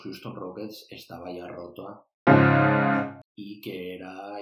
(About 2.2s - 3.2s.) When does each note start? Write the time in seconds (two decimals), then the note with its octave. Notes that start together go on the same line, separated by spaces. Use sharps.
2.27 G#2 C#3 F3